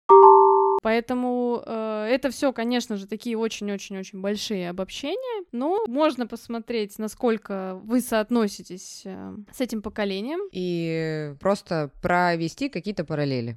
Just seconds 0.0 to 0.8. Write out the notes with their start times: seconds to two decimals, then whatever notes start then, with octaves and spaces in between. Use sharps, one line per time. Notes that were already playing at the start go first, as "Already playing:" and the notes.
0.09 G4 A#5 D6
0.23 A5 C6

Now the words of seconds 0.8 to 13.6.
Поэтому э, это все, конечно же, такие очень-очень-очень большие обобщения. Но можно посмотреть, насколько насколько вы соотноситесь э, с этим поколением. И просто провести какие-то параллели.